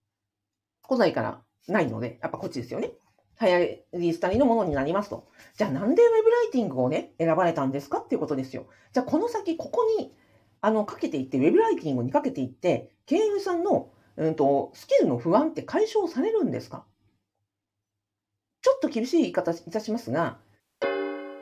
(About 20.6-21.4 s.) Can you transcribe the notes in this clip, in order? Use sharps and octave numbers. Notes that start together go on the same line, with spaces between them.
D4 G4 A#4 C#5